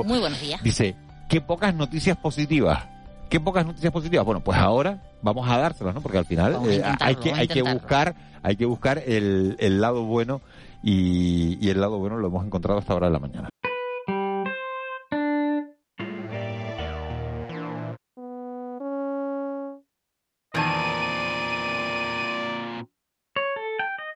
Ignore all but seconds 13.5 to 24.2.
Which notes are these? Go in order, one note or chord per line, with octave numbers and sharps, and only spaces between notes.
B4
G3
C5
D4
A2 G3 G#3 F4
G2 A#3 G4 D5 E5
D#2 A#4 F#5
A#2
E3 D4 C5
B3
C#4
E2 A#2 D#3 C4 D5 A5 D#7
C#5
A4
G5
D#5